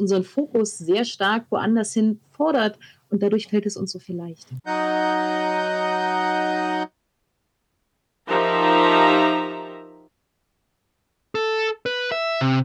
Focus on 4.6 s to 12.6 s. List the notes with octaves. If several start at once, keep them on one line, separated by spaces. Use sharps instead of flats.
F#3 D#4 D#5 F#5 G6
F3 D#4 G4 A#4 E5 A#5
A4
B4
E5
C3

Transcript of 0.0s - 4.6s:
unseren Fokus sehr stark woanders hin fordert. Und dadurch fällt es uns so viel leichter.